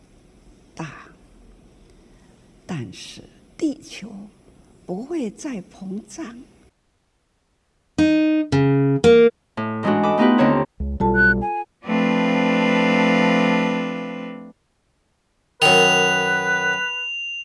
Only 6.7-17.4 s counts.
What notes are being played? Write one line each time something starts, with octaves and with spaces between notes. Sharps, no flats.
D#4
C#3
A#3
A2
G#2 E3 G#3 C#4 D4 F#4
A4 B5 D6 D#6
A3 B3 D#4 F4 G4 B4
D#2 D3 C4 C#5 A#5
C#2
B1 B2 G3 F4 A4 A5
F#6
G#5
F3 A3 C4 D4 B4 F5
F#2 D#3 B4 F7